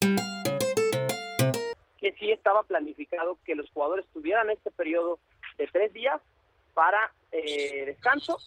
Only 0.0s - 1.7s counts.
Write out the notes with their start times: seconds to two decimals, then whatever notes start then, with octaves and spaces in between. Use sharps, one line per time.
0.02 G3
0.17 F5
0.45 C#3
0.60 C5
0.77 A4
0.92 C3
1.09 F5
1.39 C3
1.54 A#4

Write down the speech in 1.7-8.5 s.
que sí estaba planificado que los jugadores tuvieran este periodo de tres días para eh, descanso